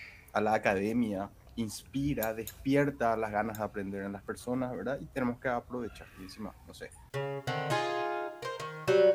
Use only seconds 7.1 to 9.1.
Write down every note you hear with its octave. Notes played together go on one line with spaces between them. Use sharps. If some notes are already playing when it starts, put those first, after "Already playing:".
C#3
D3 D#3 C4
D#4 F4 G#4
A#4 C5
D#3
F#3 G3 F#4